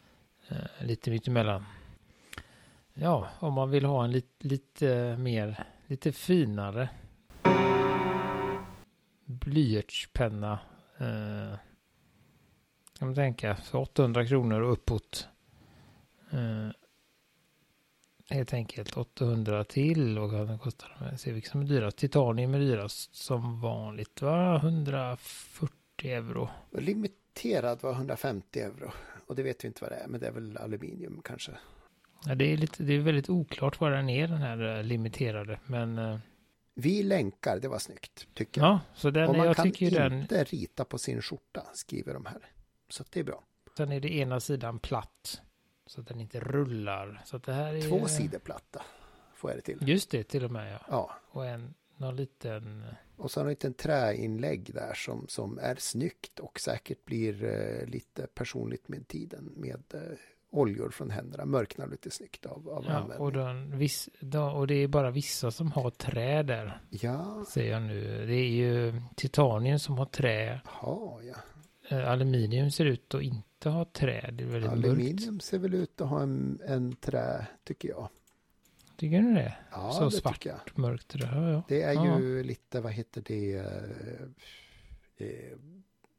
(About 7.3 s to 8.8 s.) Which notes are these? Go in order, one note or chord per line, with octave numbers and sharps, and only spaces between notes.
G2 C3 F#3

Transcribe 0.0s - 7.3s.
eh, lite mitt emellan. Ja, om man vill ha en lite, lite mer lite finare